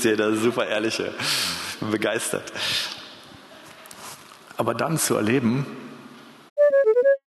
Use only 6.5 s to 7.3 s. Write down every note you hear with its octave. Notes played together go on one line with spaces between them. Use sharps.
D5
C#5
A4
B4
C#5